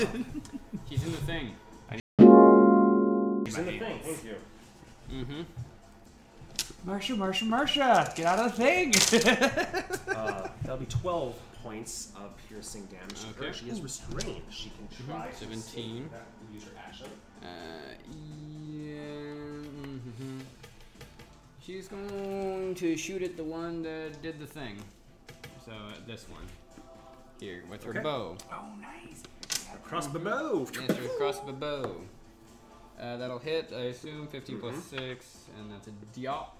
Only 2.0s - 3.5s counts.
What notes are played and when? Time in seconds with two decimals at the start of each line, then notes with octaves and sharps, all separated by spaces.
2.19 G#3 A#3 C#4 F4 F#4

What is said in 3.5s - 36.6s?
She's my in the thing. Thank you. Mm-hmm. Marsha, Marsha, Marsha, get out of the thing. Uh, that'll be 12 points of piercing damage to her. Okay. She is restrained. She can try to 17. save that use her action. Uh, yeah. hmm She's going to shoot at the one that did the thing. So uh, this one. Here, with her Okay. bow. oh, nice. Across the bow. Yes, her across the bow. Uh, that'll hit, I assume, 15 mm-hmm. plus 6, and that's a diop.